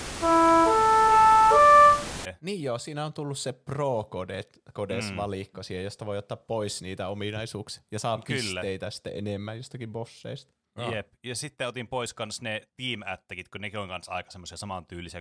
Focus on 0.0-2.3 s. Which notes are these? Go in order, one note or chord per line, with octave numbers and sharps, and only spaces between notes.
E4
A4
A4
D5